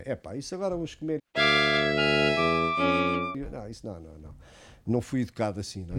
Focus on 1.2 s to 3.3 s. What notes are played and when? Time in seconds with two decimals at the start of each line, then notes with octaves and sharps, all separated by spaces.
1.36 D2 E5 F5 D6 G#6
1.97 G#5 F6
2.36 E2 D6
2.77 F2 C#4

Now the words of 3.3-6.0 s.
e eu- Não, isso não, não, não. Não fui educado assim, não é?